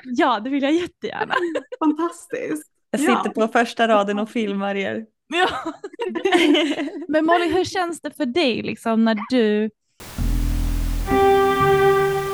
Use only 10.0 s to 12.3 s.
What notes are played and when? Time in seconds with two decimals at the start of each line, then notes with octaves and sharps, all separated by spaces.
10.18 E1
11.10 C4 G4
11.60 D3